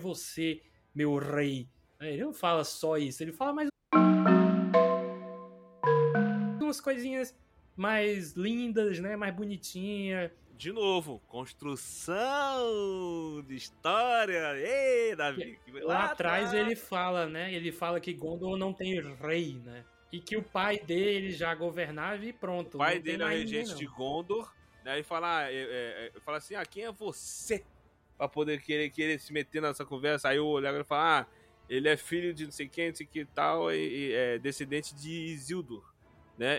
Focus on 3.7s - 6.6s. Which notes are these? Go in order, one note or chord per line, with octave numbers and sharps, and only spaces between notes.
F#3 A#3 D#4
F#3 G#3 C4 F#4
B4 E5 C6
D3 A#4
G#3